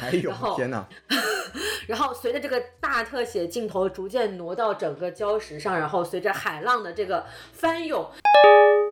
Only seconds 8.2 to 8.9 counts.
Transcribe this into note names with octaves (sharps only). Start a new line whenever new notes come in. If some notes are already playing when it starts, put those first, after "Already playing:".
G#5
D5
G#4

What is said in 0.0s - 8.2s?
哎呦，天哪！然后随着这个大特写镜头逐渐挪到整个礁石上，然后随着海浪的这个翻涌，